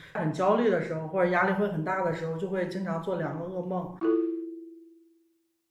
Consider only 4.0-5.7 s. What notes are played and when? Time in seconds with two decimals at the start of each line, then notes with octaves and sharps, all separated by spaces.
4.01 E4 F4 A4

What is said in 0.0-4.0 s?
很焦虑的时候，或者压力会很大的时候，就会经常做两个噩梦。